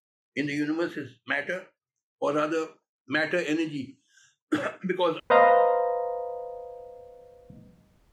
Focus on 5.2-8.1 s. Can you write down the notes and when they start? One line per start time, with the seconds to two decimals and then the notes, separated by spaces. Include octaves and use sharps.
5.30 B4 C5 D#5 F5 A#5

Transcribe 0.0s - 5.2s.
in the universe is matter, or rather, matter energy, because